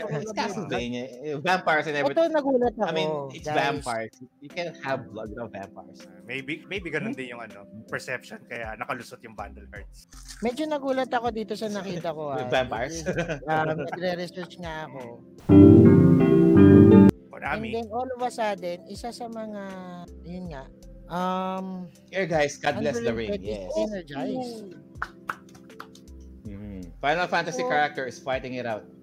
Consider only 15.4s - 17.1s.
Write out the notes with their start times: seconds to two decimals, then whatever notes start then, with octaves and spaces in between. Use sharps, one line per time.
15.49 G2 E3 A#3 E4 G4
15.61 A2
15.73 A#2
15.85 D3 F3 C4
16.20 F3 A#3 E4 G4
16.55 G2 D3 G3 D4 G4
16.73 A2
16.91 G3 D4 A4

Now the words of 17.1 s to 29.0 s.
And Konami. then all of a sudden, isa sa mga, yun nga, um, Here, guys, God bless the ring. Yes. Energized. Mhm. Final Fantasy Oh. character is fighting it out.